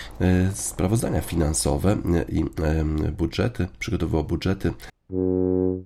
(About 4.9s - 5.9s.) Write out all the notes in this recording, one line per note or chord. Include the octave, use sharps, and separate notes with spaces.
F#2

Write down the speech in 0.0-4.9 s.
e, sprawozdania finansowe i e, budżety, przygotowywał budżety